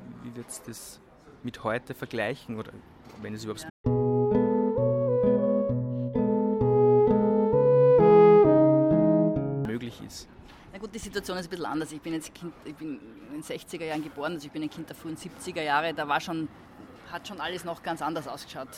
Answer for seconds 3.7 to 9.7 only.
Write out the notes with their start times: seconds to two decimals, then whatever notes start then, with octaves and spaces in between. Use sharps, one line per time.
3.86 B2 G#4
4.31 G#3 B3 A4
4.77 B2 C#5
5.08 B4
5.23 G#3 B3
5.38 C#5
5.69 B2
6.15 G#3 B3 A4
6.61 B2 G#4
7.07 G#3 B3 A4
7.53 C#3 B4
7.98 E3 G#3 G#4
8.44 C#3 D#4
8.91 E3 G#3
9.36 C#3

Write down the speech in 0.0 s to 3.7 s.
wie wird es das mit heute vergleichen oder wenn es überhaupt ja.